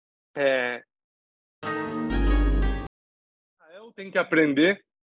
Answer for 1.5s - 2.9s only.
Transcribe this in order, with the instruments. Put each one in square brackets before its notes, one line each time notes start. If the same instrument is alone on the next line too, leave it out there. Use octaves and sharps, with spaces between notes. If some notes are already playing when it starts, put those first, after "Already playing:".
[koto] D#3 A3 D#4
[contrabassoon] D#2
[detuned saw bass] G1 [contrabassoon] C#2 [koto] A#4 G5 G#5
[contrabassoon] G2 [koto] G#3 C#5
[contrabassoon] C2
[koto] G4